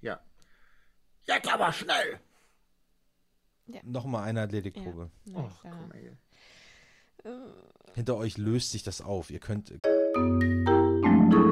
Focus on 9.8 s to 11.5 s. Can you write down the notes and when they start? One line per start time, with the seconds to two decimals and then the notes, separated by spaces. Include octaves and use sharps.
9.84 E4 G#4 C#5 D#5
10.14 F#2 B3 D#6
10.41 A#6
10.66 E4 G4 A#4 G5 A#5
11.03 F3 F#3 G#3 A3 C4 D4
11.31 D#4 E4 G#4 A4 C#6 D#6